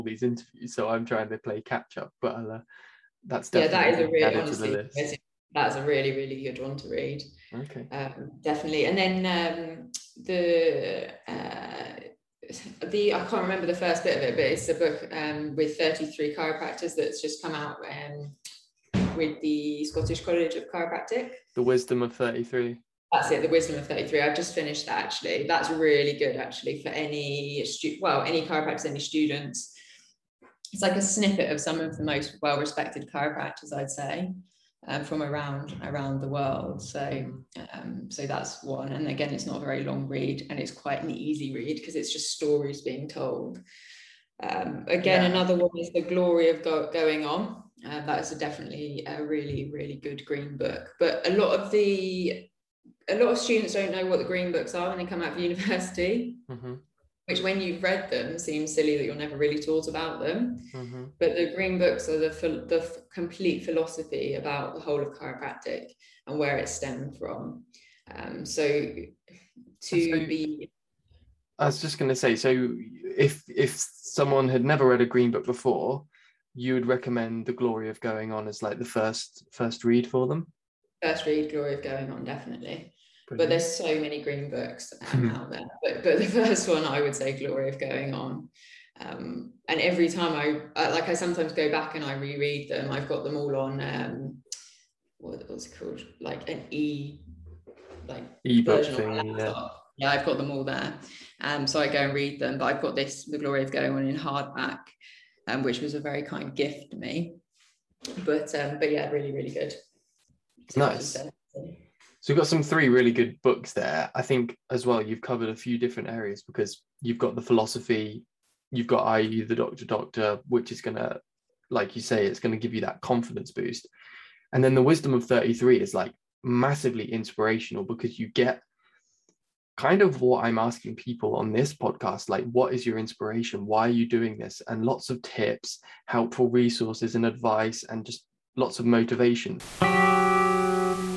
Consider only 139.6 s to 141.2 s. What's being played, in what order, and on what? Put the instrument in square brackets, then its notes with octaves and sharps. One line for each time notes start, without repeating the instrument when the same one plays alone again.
[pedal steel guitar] F#3 G4